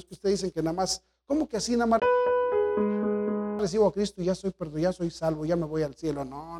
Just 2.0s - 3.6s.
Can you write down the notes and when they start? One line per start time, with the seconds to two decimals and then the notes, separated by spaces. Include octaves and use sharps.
2.02 B4
2.26 B4
2.52 G#4
2.77 G#3
3.03 G#3
3.28 G#3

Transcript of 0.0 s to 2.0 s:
es que ustedes dicen que nada más, ¿cómo que así nada más